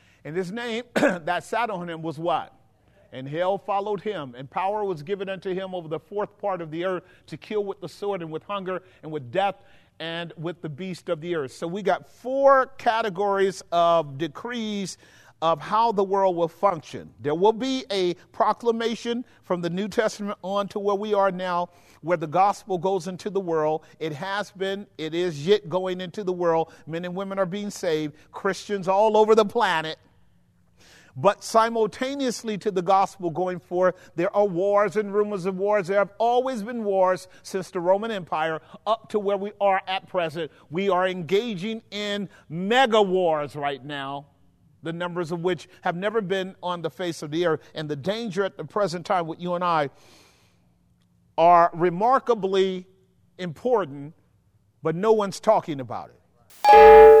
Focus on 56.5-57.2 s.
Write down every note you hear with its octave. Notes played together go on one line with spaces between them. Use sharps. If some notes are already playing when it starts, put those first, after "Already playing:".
A4 D5 G#5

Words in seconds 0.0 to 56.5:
and his name that sat on him was what? And hell followed him, and power was given unto him over the fourth part of the earth to kill with the sword and with hunger and with death and with the beast of the earth. So we got four categories of decrees of how the world will function. There will be a proclamation from the New Testament on to where we are now, where the gospel goes into the world. It has been, it is yet going into the world. Men and women are being saved, Christians all over the planet. But simultaneously to the gospel going forth, there are wars and rumors of wars. There have always been wars since the Roman Empire up to where we are at present. We are engaging in mega wars right now the numbers of which have never been on the face of the earth. And the danger at the present time with you and I are remarkably important, but no one's talking about it.